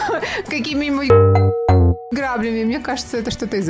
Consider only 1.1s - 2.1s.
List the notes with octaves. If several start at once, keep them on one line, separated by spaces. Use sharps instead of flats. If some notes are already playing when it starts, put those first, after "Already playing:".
Already playing: G2 A#4
F#5
F#2 F#5
F2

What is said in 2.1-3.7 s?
граблями. Мне кажется, это что-то из